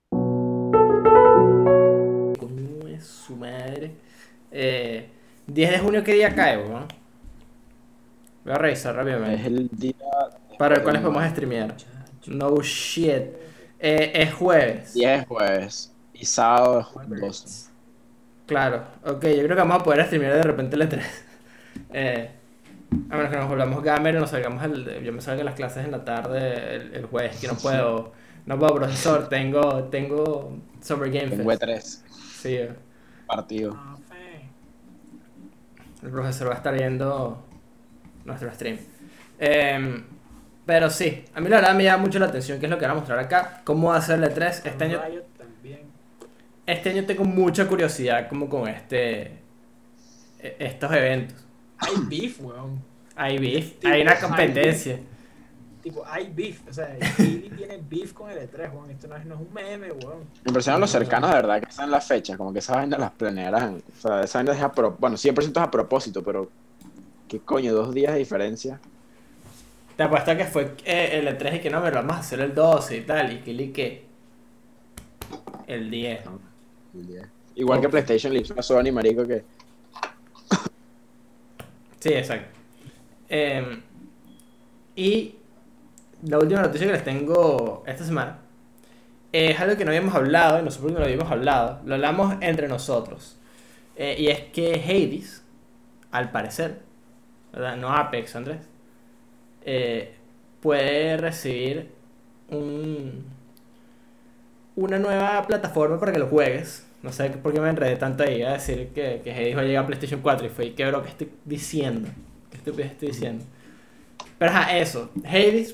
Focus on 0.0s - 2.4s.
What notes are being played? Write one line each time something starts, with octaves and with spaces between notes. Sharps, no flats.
B2 F#3
A4
G#4
A4
B4
A4
B2 F#3
C#5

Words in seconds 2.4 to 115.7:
coño es su madre. Eh, 10 de junio, ¿qué día cae, weón? Voy a revisar Es rápidamente. el día. Para ver cuáles podemos streamear. No shit. Eh, es jueves. 10 es jueves. Y sábado es Jueves. 12. Claro, ok, yo creo que vamos a poder streamear de repente el E3. Eh, a menos que nos volvamos gamer y nos salgamos el, yo me salga a las clases en la tarde el, el jueves, que no puedo, no puedo, profesor, tengo, tengo Summer Game Tengo Fest. E3. Sí, eh, Partido. El profesor va a estar viendo nuestro stream. Em, pero sí, a mí la verdad me llama mucho la atención, que es lo que van a mostrar acá, cómo va a ser el E3. Este año, este año tengo mucha curiosidad como con este, e- estos eventos. Hay beef, weón. Hay beef, hay una competencia. Tipo, hay beef. O sea, Gilly tiene beef con el E3, weón. Esto no es, no es un meme, weón. Me impresionan los cercanos de verdad que están las fechas, como que esas vainas las planearán. O sea, esa vaina es a pro- bueno, 100% es a propósito, pero ¿qué coño? Dos días de diferencia. Te apuesto que fue eh, el E3 y que no, me lo vamos a hacer el 12 y tal, y que que el 10. Igual que. PlayStation le hizo a Sony, marico, que Sí, exacto. Em, y la última noticia que les tengo esta semana es algo que no habíamos hablado, y no sé por qué no lo habíamos hablado, lo hablamos entre nosotros. Eh, y es que Hades, al parecer, ¿verdad? no Apex, Andrés, eh, puede recibir un, una nueva plataforma para que lo juegues. No sé por qué me enredé tanto ahí a decir que, que Hades va a llegar a PlayStation 4 y fue, ¿qué bro que estoy diciendo? ¿Qué estupidez estoy diciendo? Pero ajá, eso. Hades